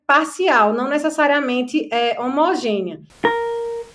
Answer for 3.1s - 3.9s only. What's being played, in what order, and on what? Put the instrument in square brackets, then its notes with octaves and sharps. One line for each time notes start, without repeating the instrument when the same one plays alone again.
[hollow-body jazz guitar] A#4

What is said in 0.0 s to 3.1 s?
parcial, não necessariamente é, homogênea.